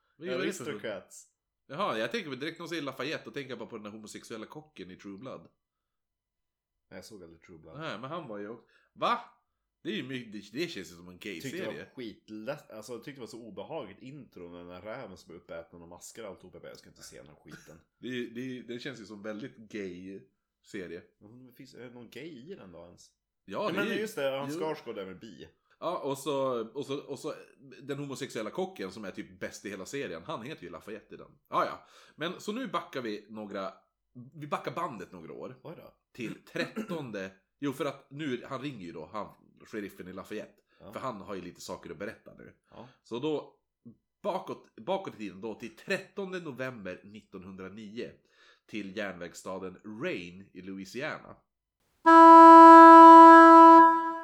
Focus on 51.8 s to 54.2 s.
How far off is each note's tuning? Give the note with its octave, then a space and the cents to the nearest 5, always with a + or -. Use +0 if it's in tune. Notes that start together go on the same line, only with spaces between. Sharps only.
E4 +0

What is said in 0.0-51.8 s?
Aristocrats. Jaha, jag tänker direkt när de säger Lafayette, då tänker jag bara på den där homosexuella kocken i True Blood. Nej, Jag såg aldrig True Blood. Nej, men han var ju också... Va? Det är ju mycket, det, känns ju som en Tyckte det gay-serie. var skitlätt, alltså jag tyckte det var så obehagligt intro med den där räven som blev uppäten och maskar och alltihop. Jag ska inte se den här skiten. Det, det, det känns ju som väldigt gay-serie. Finns är det någon gay i den då ens? Ja, det men är ju- just det, Hans jo. Skarsgård är väl bi? Ja, och så, och, så, och så den homosexuella kocken som är typ bäst i hela serien, han heter ju Lafayette i den. Ja, ja. Men så nu backar vi några, vi backar bandet några år. Oj då. Till 13 Jo, för att nu, han ringer ju då, han, sheriffen i Lafayette. Ja. För han har ju lite saker att berätta nu. Ja. Så då, bakåt, bakåt i tiden då, till 13 november 1909. Till järnvägsstaden Rain i Louisiana.